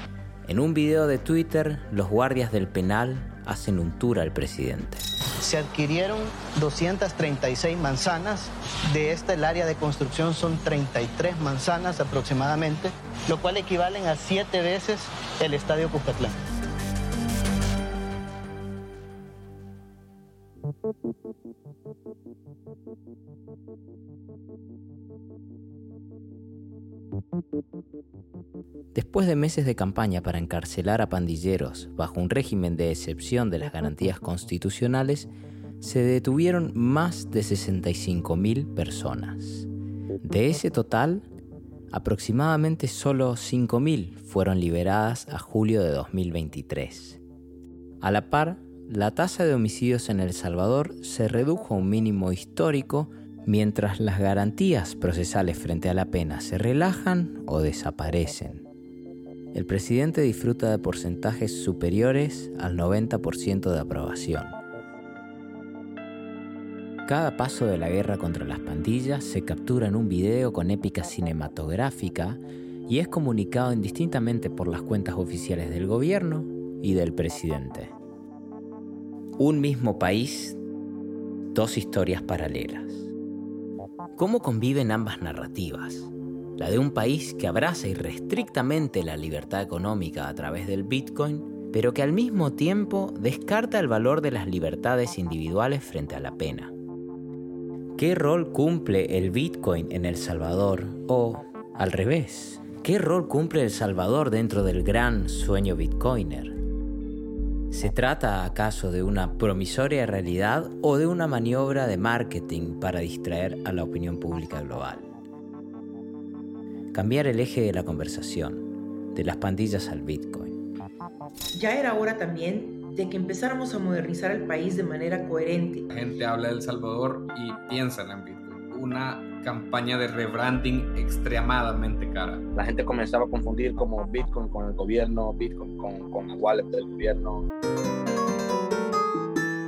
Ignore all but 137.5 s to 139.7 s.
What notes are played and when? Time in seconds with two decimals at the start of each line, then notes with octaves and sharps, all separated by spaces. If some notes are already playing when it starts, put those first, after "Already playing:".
Already playing: D#4
137.63 C3 A#4
137.77 C5
137.84 G3 B4
138.06 A#3 C5
138.17 C#5
138.27 G3 C5
138.39 C5
138.49 F#3 B4
138.71 A3 A#4
138.92 A3 G#4
139.14 E3
139.36 E3 A4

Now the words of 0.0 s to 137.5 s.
En un video de Twitter, los guardias del penal hacen un tour al presidente se adquirieron 236 manzanas. De esta el área de construcción son 33 manzanas aproximadamente, lo cual equivalen a siete veces el estadio Cuscatlán. Después de meses de campaña para encarcelar a pandilleros bajo un régimen de excepción de las garantías constitucionales, se detuvieron más de 65.000 personas. De ese total, aproximadamente solo 5.000 fueron liberadas a julio de 2023. A la par, la tasa de homicidios en El Salvador se redujo a un mínimo histórico mientras las garantías procesales frente a la pena se relajan o desaparecen el presidente disfruta de porcentajes superiores al 90% de aprobación. Cada paso de la guerra contra las pandillas se captura en un video con épica cinematográfica y es comunicado indistintamente por las cuentas oficiales del gobierno y del presidente. Un mismo país, dos historias paralelas. ¿Cómo conviven ambas narrativas? la de un país que abraza irrestrictamente la libertad económica a través del Bitcoin, pero que al mismo tiempo descarta el valor de las libertades individuales frente a la pena. ¿Qué rol cumple el Bitcoin en El Salvador? O, al revés, ¿qué rol cumple El Salvador dentro del gran sueño Bitcoiner? ¿Se trata acaso de una promisoria realidad o de una maniobra de marketing para distraer a la opinión pública global? cambiar el eje de la conversación, de las pandillas al Bitcoin. Ya era hora también de que empezáramos a modernizar el país de manera coherente. La gente habla de El Salvador y piensa en Bitcoin. Una campaña de rebranding extremadamente cara. La gente comenzaba a confundir como Bitcoin con el gobierno, Bitcoin con, con la wallet del gobierno.